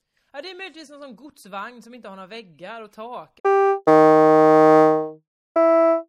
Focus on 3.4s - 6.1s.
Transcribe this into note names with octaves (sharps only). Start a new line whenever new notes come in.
G4
D#3
E4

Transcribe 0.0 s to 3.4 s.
Ja det är möjligtvis någon sån godsvagn som inte har några väggar och tak.